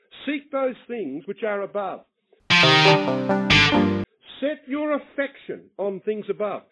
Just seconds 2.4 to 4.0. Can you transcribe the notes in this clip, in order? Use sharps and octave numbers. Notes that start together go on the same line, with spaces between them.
F3
C3 D#3
G3 D4
C3
G3 D4
G#1 D3
G2 F3 A#3 D4